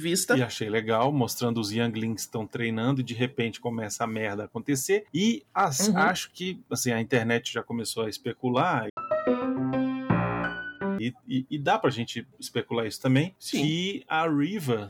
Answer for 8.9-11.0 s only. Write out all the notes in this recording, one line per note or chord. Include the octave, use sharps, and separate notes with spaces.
E6
D#5
B3
C4
C3
C4
A#1
F#6
G3